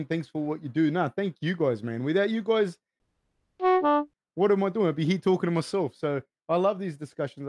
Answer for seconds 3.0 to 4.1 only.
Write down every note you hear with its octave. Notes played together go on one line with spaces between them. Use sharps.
F#4
D4